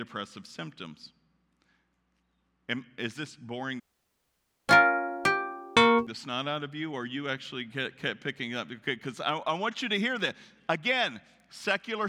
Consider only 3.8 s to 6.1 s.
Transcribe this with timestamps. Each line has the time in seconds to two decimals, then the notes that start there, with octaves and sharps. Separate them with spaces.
4.69 C#4 F4 A#4
5.25 G4
5.77 A#3 A#4 C#6